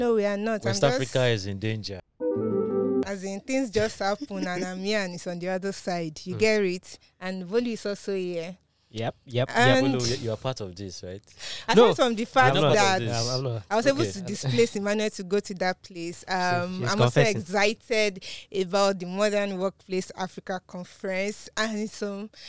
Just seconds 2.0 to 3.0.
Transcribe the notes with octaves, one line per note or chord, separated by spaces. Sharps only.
D#4 B4
G4
A2
A4
G3 G4
A4
B3 G4
C4